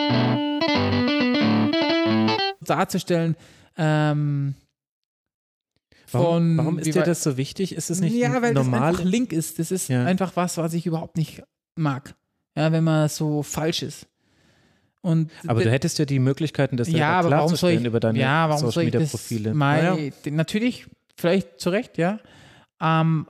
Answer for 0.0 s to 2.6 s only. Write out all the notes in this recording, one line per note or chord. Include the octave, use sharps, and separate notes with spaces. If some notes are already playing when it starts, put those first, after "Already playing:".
Already playing: D4
B2 A3
E4
D4
G2 G3 B3
B3
D4
B3
D4
A2 A3
E4
D4
E4
A2 A3
A4
G4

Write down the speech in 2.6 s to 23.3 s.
darzustellen, ähm, Warum, warum ist dir das so wichtig? Ist es nicht ja, weil normal? Das einfach Link ist. Das ist ja. einfach was, was ich überhaupt nicht mag ja, wenn man so falsch ist. Und aber du hättest ja die Möglichkeiten, das ja, klarzustellen über deine ja, Social Media Profile. Mein, ja. Natürlich, vielleicht zu Recht, ja. Ähm,